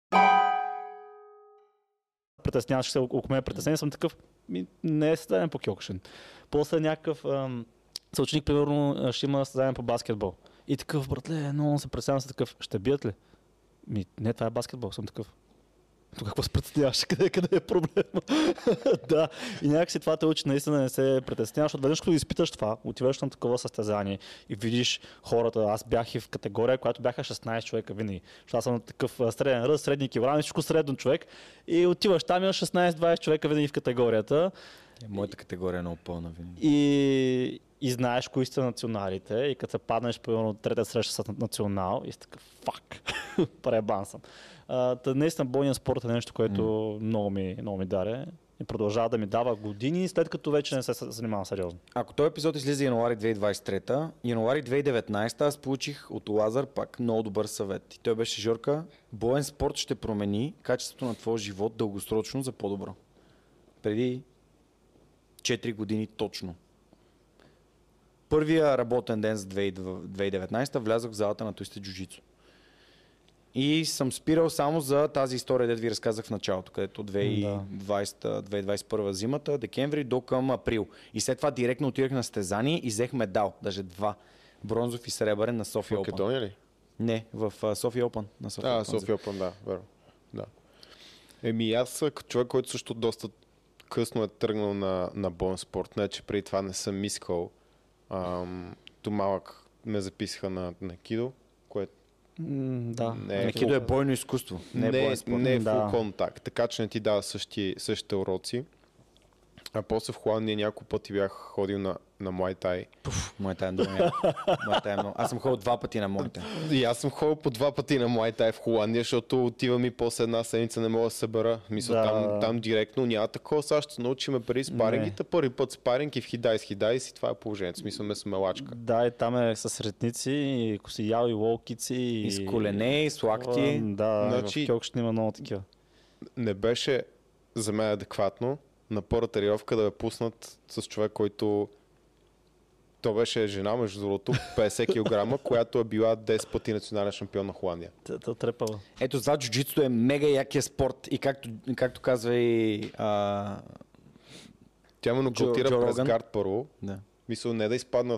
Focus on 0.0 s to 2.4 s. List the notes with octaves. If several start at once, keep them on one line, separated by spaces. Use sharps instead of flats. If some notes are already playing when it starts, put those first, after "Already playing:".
G#4 F#5 G5 B5